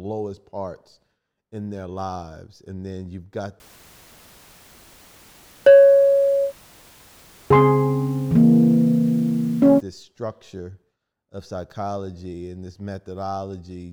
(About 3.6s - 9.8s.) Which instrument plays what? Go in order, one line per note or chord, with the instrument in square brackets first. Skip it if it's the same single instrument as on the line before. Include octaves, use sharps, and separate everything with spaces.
[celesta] C#5
[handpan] C#3 C4 [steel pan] G#4 C6
[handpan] E3 A#3
[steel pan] C#4